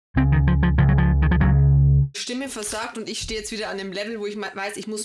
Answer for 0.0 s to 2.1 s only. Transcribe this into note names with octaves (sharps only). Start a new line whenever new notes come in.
C#2 C#3 C4
D#3
F3
F3
C#2 C#3 F3
F#3
F3
D#3
F3
C#2 C#3 F#3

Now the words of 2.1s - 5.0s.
Stimme versagt und ich stehe jetzt wieder an dem Level, wo ich weiß, ich muss